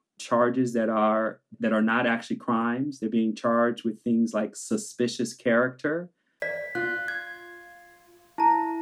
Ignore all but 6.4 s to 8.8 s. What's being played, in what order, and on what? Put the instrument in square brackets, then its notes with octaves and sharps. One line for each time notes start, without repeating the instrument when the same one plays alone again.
[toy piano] D5 [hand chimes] B6
[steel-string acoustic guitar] F4 [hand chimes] F#6
[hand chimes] G#6
[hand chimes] E4 [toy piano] A5 A#5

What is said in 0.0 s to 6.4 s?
charges that are that are not actually crimes. They're being charged with things like suspicious character